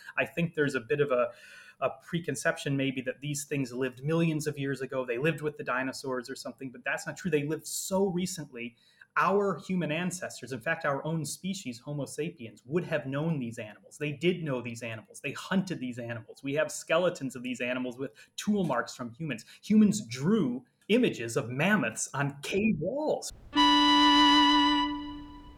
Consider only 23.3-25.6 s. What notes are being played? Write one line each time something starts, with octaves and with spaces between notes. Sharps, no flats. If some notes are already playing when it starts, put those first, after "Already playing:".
D4 B5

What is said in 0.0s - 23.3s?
I think there's a bit of a, a preconception maybe that these things lived millions of years ago. They lived with the dinosaurs or something, but that's not true. They lived so recently our human ancestors, in fact, our own species, Homo sapiens, would have known these animals. They did know these animals. They hunted these animals. We have skeletons of these animals with tool marks from humans. Humans drew images of mammoths on cave walls.